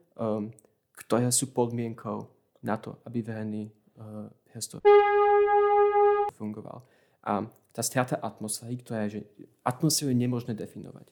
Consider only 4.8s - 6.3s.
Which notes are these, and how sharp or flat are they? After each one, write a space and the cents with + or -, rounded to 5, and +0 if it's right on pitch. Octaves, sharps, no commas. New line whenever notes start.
G#4 -20